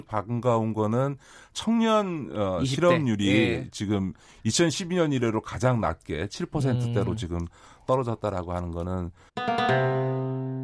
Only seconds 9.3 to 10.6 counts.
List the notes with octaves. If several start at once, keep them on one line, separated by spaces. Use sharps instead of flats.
B3
A#3
B3
C3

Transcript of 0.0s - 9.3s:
반가운 거는 청년 어, 실업률이 예. 지금 2012년 이래로 가장 낮게 7%대로 음. 지금 떨어졌다라고 하는 거는